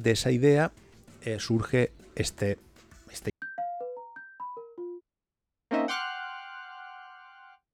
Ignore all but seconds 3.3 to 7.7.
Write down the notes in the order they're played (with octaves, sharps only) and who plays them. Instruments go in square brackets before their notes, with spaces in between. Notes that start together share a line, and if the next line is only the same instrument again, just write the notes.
[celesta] G6
F5
B4
A#5
G6
B5
A#4
F4
[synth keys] A#3 C4 C#4 D#4 D#5 E5
F#5 G5 C6 D6 F6 F#6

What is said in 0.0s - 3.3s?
de esa idea eh, surge este, esta